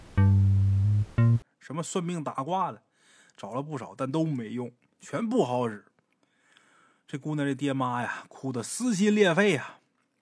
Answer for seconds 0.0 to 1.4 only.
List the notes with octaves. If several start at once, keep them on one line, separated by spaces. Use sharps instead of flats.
G2
G#2
A#2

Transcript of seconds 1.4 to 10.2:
什么算命打卦的，找了不少，但都没用，全不好使。这姑娘这爹妈呀，哭得撕心裂肺呀。